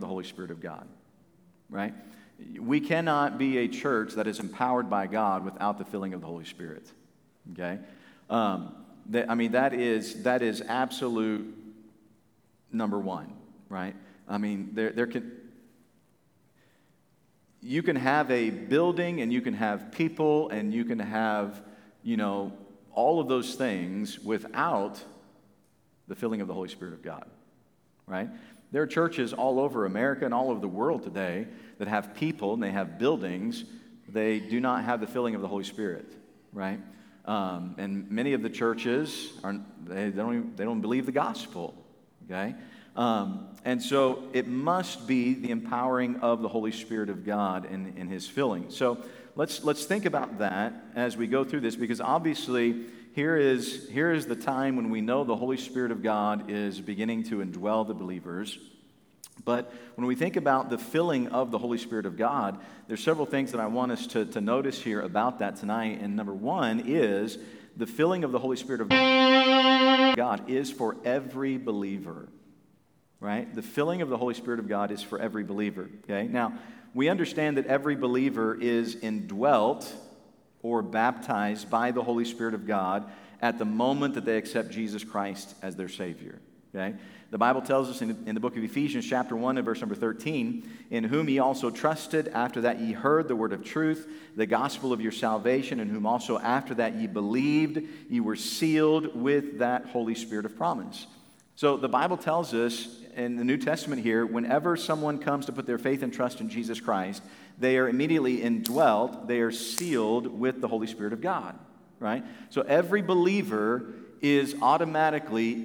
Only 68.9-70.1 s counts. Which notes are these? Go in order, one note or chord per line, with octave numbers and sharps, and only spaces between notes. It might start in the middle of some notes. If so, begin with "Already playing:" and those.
C4